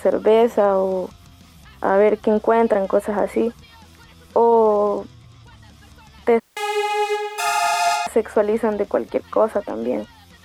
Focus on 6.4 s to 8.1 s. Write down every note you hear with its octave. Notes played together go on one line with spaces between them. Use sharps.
G#4
F5 G#5 A5 D#6